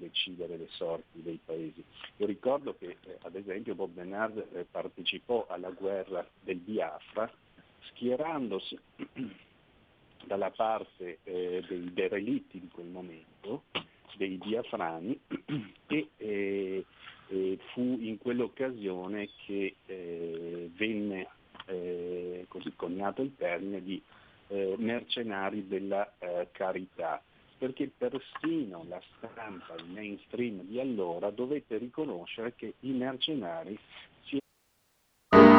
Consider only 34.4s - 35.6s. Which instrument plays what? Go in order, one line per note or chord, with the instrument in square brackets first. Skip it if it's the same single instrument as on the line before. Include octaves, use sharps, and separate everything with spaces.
[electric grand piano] G2 G#3 A#3 [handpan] G4 A#4 E5 [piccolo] D#6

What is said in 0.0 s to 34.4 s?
decidere le sorti dei paesi. Io ricordo che eh, ad esempio Bob Denard eh, partecipò alla guerra del Biafra schierandosi dalla parte eh, dei derelitti di quel momento, dei biafrani, e eh, fu in quell'occasione che eh, venne eh, così coniato il termine di eh, mercenari della eh, carità, perché persino la stampa, il mainstream di allora dovette riconoscere che i mercenari si